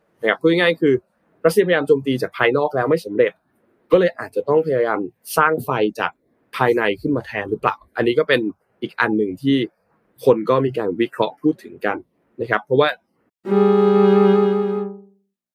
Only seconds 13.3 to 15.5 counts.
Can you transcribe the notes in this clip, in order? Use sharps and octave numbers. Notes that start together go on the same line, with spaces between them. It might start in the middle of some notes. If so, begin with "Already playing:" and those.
G3 G#4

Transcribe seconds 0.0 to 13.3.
นะครับพูดง่ายๆคือรัสเซียพยายามโจมตีจากภายนอกแล้วไม่สำเร็จก็เลยอาจจะต้องพยายามสร้างไฟจากภายในขึ้นมาแทนหรือเปล่า อันนี้ก็เป็นอีกอันหนึ่งที่คนก็มีการวิเคราะห์พูดถึงกันนะครับ เพราะว่า